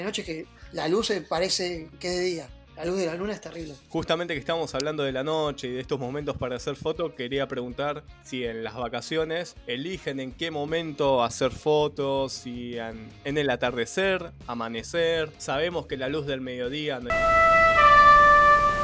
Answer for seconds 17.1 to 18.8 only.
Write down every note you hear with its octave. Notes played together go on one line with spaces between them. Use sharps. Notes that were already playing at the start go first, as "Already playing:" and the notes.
Already playing: E5
D5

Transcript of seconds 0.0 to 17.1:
noches que la luz parece que es de día. La luz de la luna es terrible. Justamente que estamos hablando de la noche y de estos momentos para hacer fotos, quería preguntar si en las vacaciones eligen en qué momento hacer fotos, si en, en el atardecer, amanecer. Sabemos que la luz del mediodía no